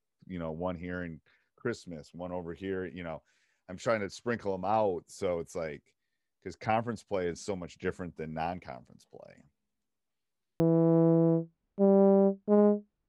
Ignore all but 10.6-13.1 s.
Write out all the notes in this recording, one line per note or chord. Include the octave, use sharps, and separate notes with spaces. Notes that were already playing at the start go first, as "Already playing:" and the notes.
Already playing: E3
G3
G#3